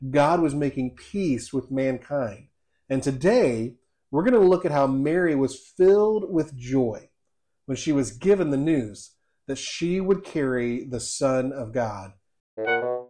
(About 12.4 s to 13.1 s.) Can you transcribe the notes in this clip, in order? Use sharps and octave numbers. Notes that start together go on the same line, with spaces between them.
A2
A#2 F#5
B2